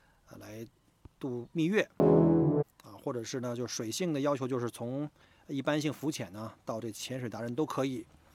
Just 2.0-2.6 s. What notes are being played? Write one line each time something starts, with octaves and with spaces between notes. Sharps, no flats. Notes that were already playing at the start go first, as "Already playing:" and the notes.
Already playing: E2 C#3 E3 G#3 D4 F#4
D3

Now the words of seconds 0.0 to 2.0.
呃来度蜜月